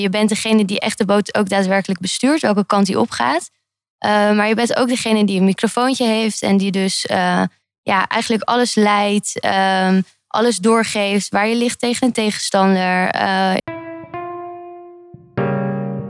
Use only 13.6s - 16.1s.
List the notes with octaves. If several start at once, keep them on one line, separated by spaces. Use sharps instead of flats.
E4
F4
C#3 G3 A#3